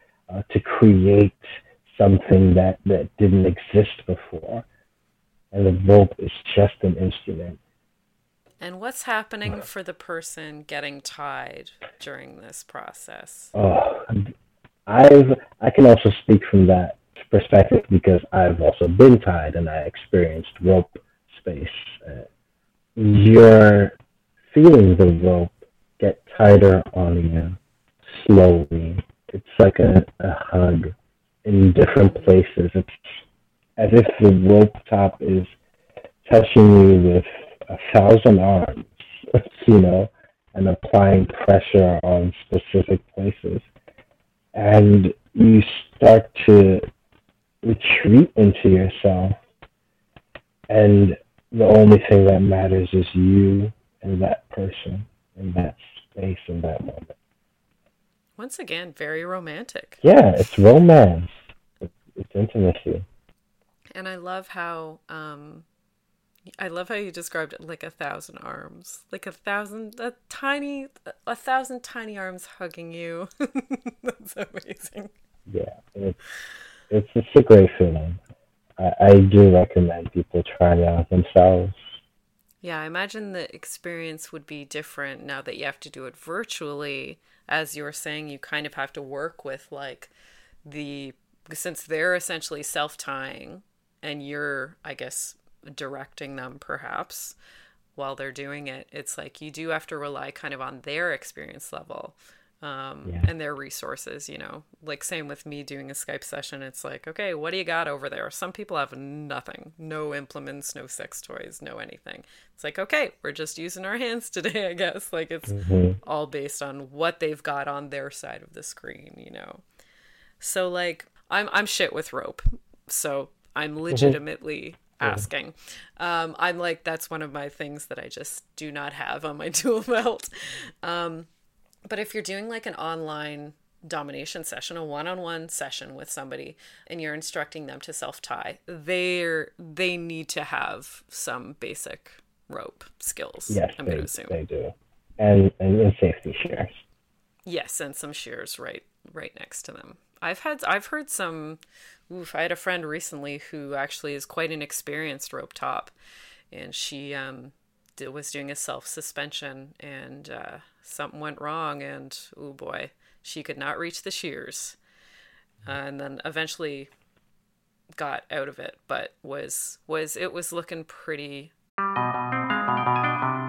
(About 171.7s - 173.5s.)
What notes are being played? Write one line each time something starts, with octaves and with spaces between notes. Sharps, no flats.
G3
B2 D#5
B2
C4
G#3 F5
B2
G5
B2
G#5
D4 G5
C3